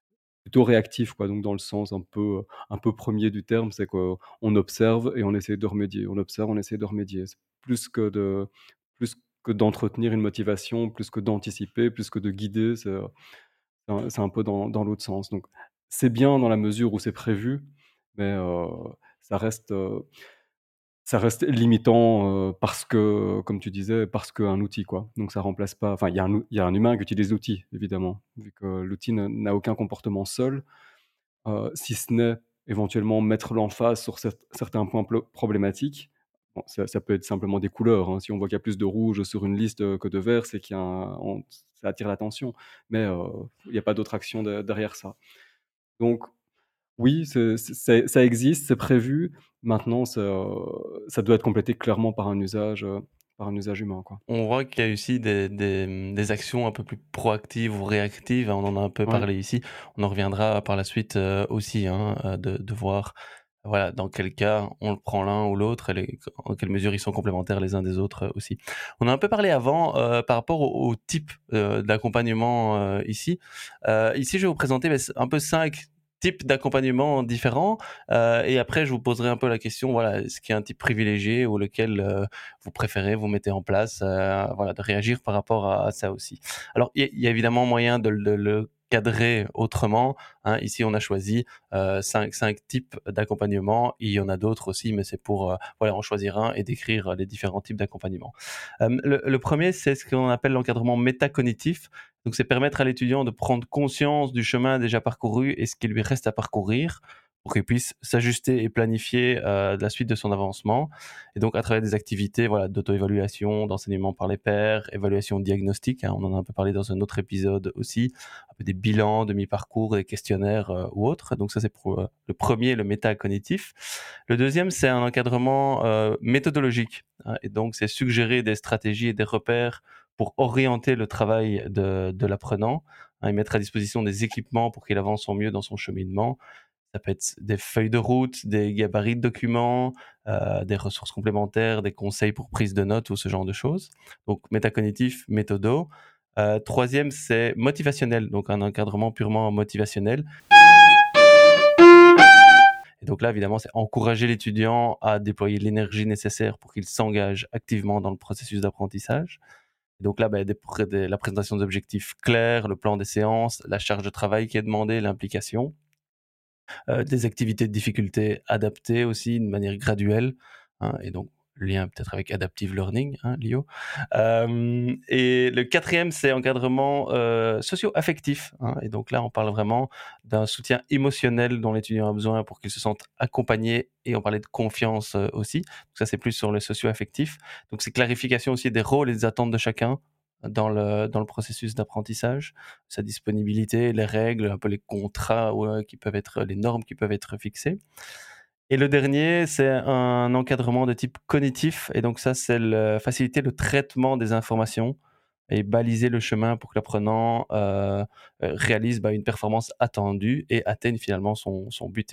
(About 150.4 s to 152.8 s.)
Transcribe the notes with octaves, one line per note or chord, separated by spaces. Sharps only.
G#5
D5
F4
G5